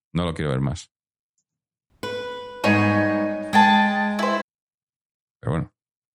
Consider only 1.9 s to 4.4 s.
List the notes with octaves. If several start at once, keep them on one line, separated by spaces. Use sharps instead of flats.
B4
G#2 G3 B3 C#5 D#5 G#5
G#3 G#4 G5 A5
E4 C5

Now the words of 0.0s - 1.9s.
No lo quiero ver más.